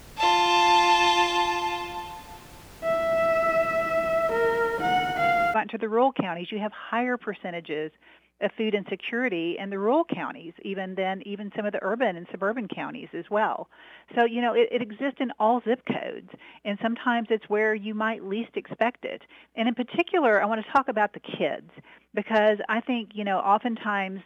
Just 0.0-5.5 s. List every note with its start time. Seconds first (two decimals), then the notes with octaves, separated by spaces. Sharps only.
0.18 F4 A5
2.84 E5
4.32 A#4
4.81 F#5
5.17 F5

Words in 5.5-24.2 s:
out into the rural counties, you have higher percentages of food insecurity in the rural counties, even than even some of the urban and suburban counties as well. So you know, it, it exists in all zip codes, and sometimes it's where you might least expect it. And in particular, I want to talk about the kids because I think you know, oftentimes